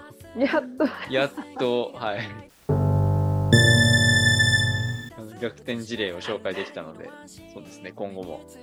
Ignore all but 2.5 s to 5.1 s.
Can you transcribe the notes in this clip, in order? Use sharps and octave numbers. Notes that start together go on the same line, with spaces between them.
G1
A#2 A6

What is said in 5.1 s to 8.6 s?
逆転事例を紹介できたので、そうですね、今後も